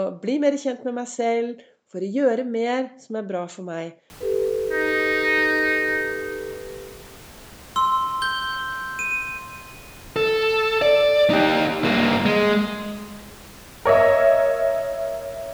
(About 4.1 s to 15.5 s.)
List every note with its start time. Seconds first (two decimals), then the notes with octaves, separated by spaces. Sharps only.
4.20 G4 A4 B4
4.71 D#4
7.76 C6 E6
8.22 G6 G7
8.99 D#7
10.16 A4
10.82 D5
11.30 D#4 G4
11.85 G2 A#3
12.26 G#3
13.85 A#4 C#5 D#5 E5